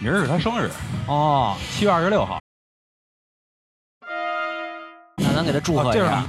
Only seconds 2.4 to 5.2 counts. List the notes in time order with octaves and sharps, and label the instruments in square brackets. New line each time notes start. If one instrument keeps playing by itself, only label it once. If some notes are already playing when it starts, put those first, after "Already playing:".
[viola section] E4 D#5 F5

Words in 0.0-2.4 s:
明儿是他生日，哦，七月二十六号。